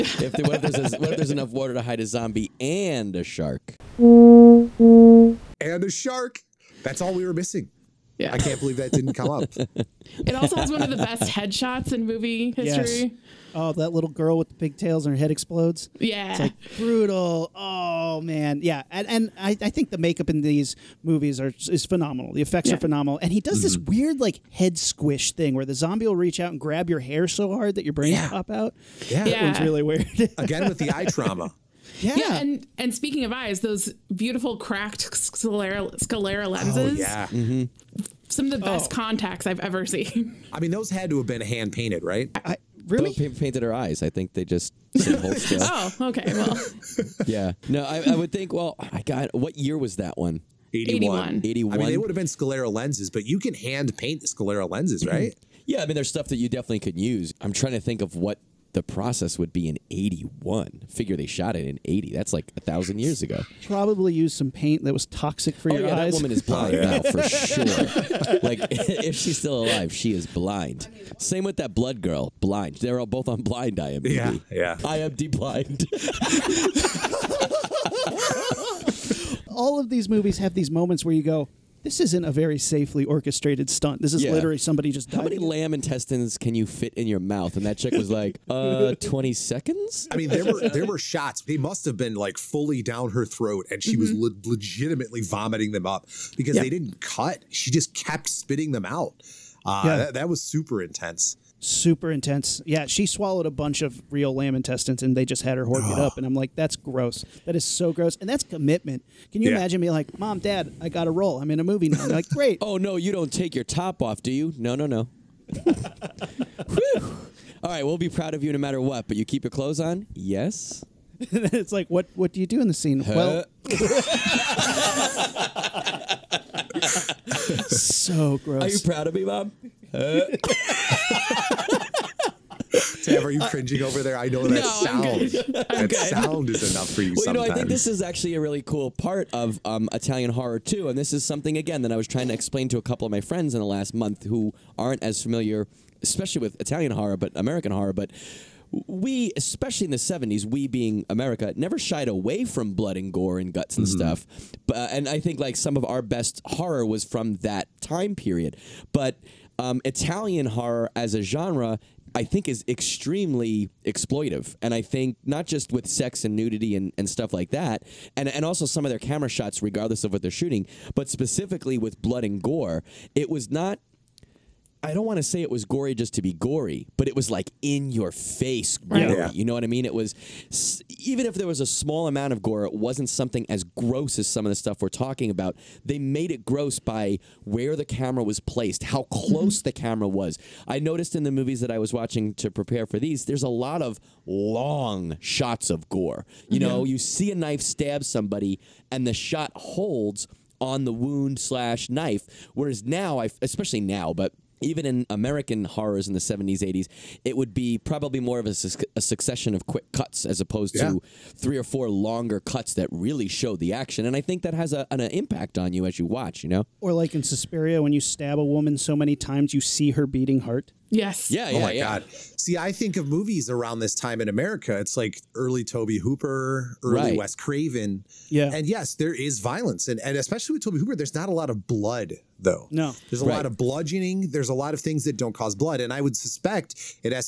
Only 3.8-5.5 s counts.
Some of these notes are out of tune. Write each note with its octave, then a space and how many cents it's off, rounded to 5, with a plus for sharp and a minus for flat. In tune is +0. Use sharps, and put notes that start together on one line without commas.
A#3 +20
A#3 -25